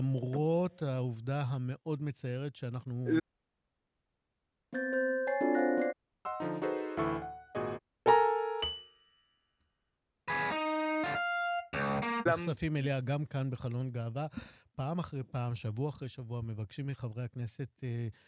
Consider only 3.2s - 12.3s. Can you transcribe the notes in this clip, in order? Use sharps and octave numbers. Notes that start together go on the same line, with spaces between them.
B3 C4 C5 G6 A6
C5 G6
C#5 G#5 A6 C7
C4 D4 F4 F#4 A4 D5
C5 C#5 F5 F#5 F#6 A#6
B3 D5 C7
D#5 F#5 C6 E6
D3 F3 D#4
D#4 F#4 G#4 A4 B4 C5
D2 A2 E3 E4 A4 C#6
F#5
G#1 A#2 F#4 G#4 D#5
A4 A#4 G#5 A#5
F#7
G#4 B4
D#4
D3 F4
F5
C#2
A#3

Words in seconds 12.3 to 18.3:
נחשפים אליה גם כאן בחלון גאווה, פעם אחרי פעם, שבוע אחרי שבוע, מבקשים מחברי הכנסת אה,